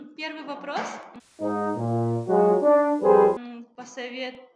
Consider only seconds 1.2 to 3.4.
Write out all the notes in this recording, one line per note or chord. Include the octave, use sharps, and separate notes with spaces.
G#2 D#4
A#2
F#3 G#3 F4 F#4
D4
F2 G3 G#4 A4 B4 C5